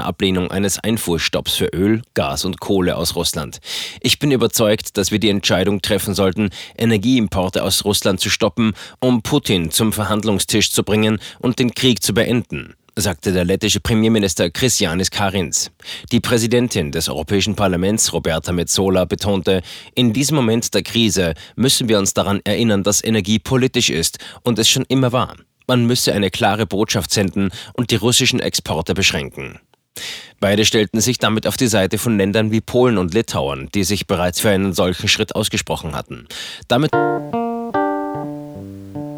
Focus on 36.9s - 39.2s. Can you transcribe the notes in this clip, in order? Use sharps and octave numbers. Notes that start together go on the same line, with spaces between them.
D3 F4 A#4
A#3
D4 G4
D3
G2
D3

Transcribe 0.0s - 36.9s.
Ablehnung eines Einfuhrstopps für Öl, Gas und Kohle aus Russland. Ich bin überzeugt, dass wir die Entscheidung treffen sollten, Energieimporte aus Russland zu stoppen, um Putin zum Verhandlungstisch zu bringen und den Krieg zu beenden sagte der lettische Premierminister Christianis Karins. Die Präsidentin des Europäischen Parlaments, Roberta Metsola, betonte, in diesem Moment der Krise müssen wir uns daran erinnern, dass Energie politisch ist und es schon immer war. Man müsse eine klare Botschaft senden und die russischen Exporte beschränken. Beide stellten sich damit auf die Seite von Ländern wie Polen und Litauen, die sich bereits für einen solchen Schritt ausgesprochen hatten. Damit